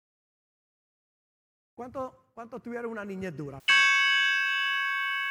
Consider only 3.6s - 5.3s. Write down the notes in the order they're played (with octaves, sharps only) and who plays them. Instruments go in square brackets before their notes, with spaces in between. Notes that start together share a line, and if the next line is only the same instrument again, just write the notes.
[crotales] C#6 G6 G#6 C#7 E7 F#7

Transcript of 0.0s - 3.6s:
¿Cuántos cuánto tuvieron una niñez dura?